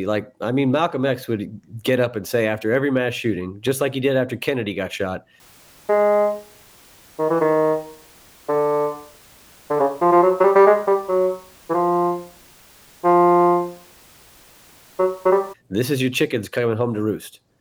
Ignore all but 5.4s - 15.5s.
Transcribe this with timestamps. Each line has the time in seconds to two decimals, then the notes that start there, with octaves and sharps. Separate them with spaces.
5.89 G#3
7.19 D#3
7.30 E3
7.41 D#3
8.49 D3
9.70 D3
9.80 C#3
10.01 F3
10.12 F3
10.22 F#3
10.40 F#3
10.44 G3
10.55 G3
10.66 G#3
10.87 G3
11.08 F#3
11.70 E3
11.74 F3
13.04 F3
14.99 F#3
15.25 F#3
15.32 G3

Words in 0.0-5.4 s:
Like I mean, Malcolm X would get up and say after every mass shooting, just like he did after Kennedy got shot,